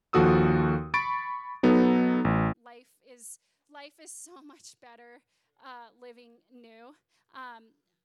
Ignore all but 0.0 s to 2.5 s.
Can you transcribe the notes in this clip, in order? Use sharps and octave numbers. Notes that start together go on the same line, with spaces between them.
D#2 F3 F#4 A4 D#6 E6
B5 C#6 A6 D7
F#3 B3 D#4 A4
A1